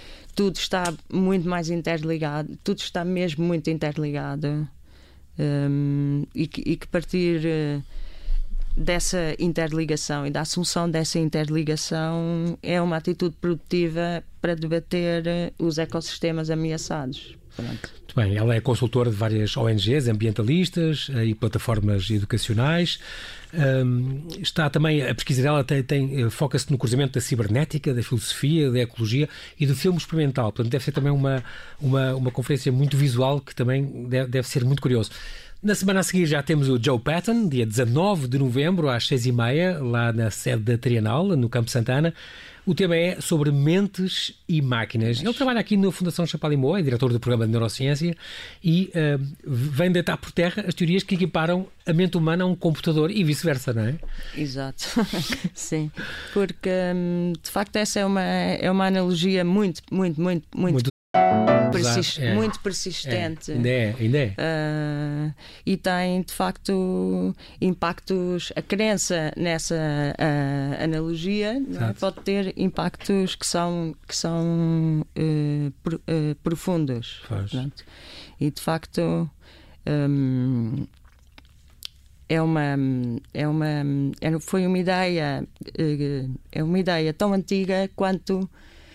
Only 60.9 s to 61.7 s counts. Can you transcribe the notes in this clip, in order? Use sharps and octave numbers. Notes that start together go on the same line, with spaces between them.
F#3 E5 F#5
A2
B2 D5 E5